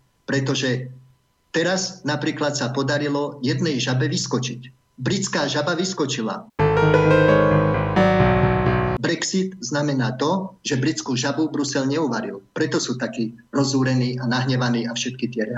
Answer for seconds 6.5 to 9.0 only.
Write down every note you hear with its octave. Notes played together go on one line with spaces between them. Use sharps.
G#1 A4
A#4
D#3
B4
D#3
C5
G#3 C#5
G#1
G#1
F#3 D5
B1
B1
B1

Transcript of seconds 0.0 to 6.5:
Pretože teraz napríklad sa podarilo jednej žabe vyskočiť britská žaba vyskočila.